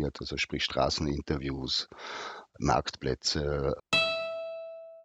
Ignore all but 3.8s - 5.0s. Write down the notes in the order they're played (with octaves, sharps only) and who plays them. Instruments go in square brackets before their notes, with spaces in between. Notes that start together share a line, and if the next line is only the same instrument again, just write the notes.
[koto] E5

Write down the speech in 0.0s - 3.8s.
wird, also sprich Straßeninterviews, Marktplätze,